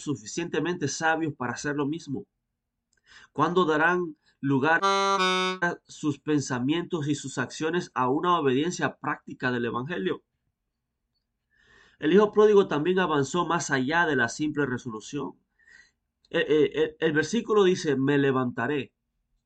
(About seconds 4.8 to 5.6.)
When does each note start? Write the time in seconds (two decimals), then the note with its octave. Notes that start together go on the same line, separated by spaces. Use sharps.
4.82 G3
5.18 F#3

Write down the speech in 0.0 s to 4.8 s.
suficientemente sabios para hacer lo mismo? ¿Cuándo darán lugar